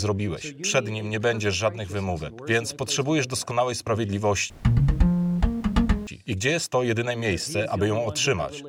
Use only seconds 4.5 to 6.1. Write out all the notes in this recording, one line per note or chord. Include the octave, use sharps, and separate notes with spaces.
A#2
C#3
D#3
F3
A#3
G#3
A#3
G#3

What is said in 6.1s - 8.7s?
i gdzie jest to jedyne miejsce, aby ją otrzymać?